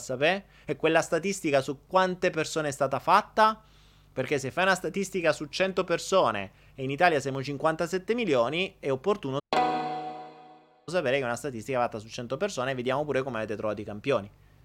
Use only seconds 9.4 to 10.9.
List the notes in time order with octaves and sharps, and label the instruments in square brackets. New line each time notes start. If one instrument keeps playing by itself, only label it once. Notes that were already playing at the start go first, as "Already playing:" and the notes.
[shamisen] D#3 B3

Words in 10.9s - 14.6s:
sapere che è una statistica fatta su 100 persone e vediamo pure come avete trovato i campioni.